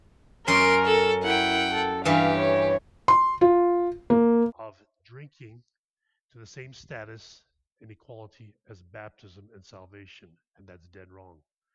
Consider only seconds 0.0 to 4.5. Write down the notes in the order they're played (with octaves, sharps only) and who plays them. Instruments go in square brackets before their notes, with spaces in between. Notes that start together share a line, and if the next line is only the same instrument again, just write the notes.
[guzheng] F#2 C#4 [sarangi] A#4 [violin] C6 D7
[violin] A4
[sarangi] E4 [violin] F#5 G5
[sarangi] A4
[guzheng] G2 E3 [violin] G4 [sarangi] F5
[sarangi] C#5
[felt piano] C6
F4
A#3